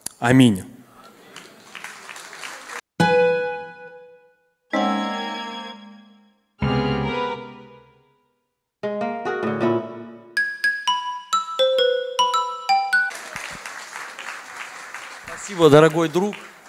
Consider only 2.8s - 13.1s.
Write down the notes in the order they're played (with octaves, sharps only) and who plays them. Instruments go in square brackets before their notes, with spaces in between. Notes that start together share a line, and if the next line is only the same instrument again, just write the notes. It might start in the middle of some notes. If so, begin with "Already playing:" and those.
[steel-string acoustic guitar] B4 G#5
[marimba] G#3 F#5 [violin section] A#3 G#6 [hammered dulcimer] C4 D5 [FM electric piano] C#4 D#4
[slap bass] C#2 [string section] C3 F6 [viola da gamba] B3 G4 G#4
[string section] A#4 B4
[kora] G#3
A#3
F#4 G#4 A#4
A2 D3
A#2 C#4 E4
[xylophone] G#6
G#6
B5
E6
C5
B4
B5
E6
G5
F#6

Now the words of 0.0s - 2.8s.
Аминь.